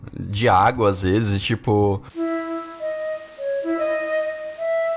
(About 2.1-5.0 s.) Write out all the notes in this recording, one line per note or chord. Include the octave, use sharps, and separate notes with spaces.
E4
D#5
C#5
E4
D#5
E5